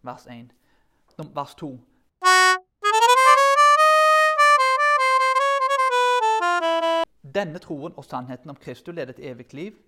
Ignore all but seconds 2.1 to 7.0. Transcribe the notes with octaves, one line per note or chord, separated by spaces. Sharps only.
F#4
G#4
A4
A#4
B4
C5
D5
C#5
D5
D#5
D5
C5
D5
C5
C5
C5
C#5
C5
C#5
C5
B4
A4
F4
E4
E4